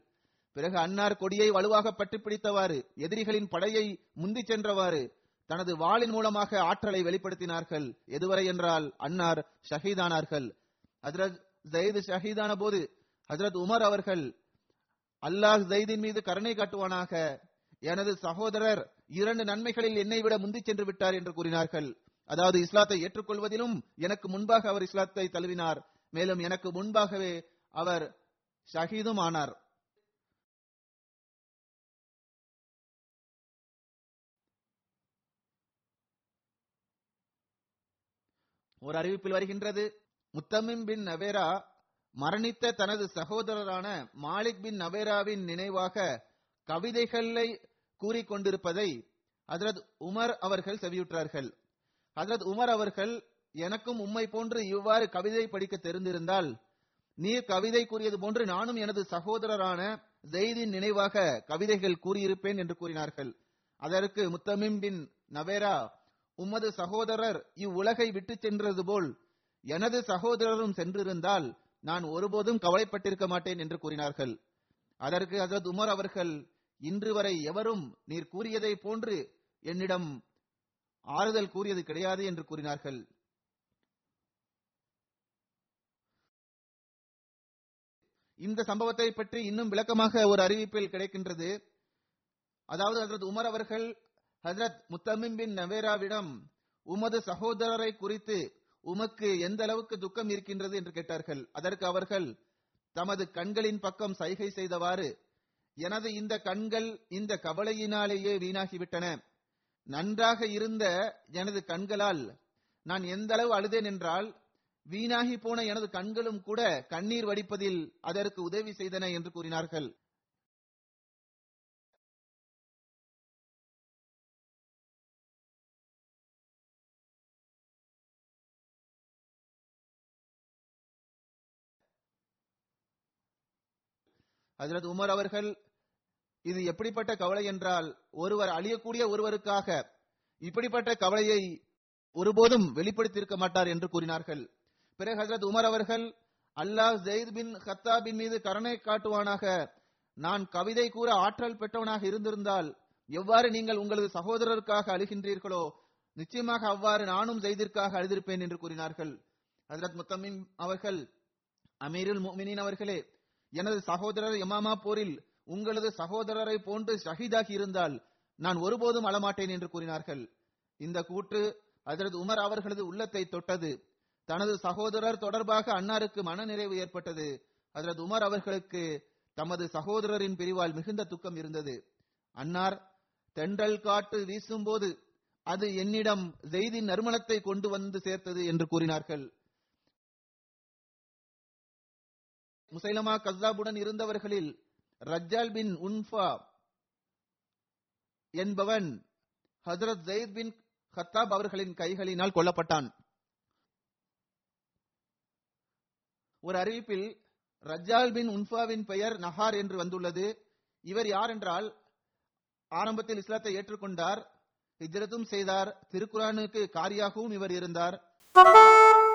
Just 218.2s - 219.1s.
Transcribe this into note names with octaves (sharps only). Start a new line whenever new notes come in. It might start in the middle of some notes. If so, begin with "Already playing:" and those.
F#4
E5
A4